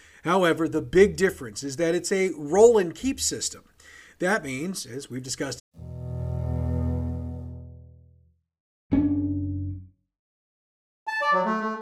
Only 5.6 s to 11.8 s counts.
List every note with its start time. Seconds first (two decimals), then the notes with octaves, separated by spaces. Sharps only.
5.77 E2 B2
8.91 F#1 C#4 D4
11.07 A5
11.21 D5
11.33 F#3
11.45 A3
11.61 A3